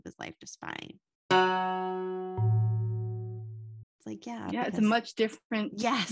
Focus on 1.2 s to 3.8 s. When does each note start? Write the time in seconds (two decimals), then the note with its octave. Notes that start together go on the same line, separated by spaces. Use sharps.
1.31 F#3 F#4
2.38 A2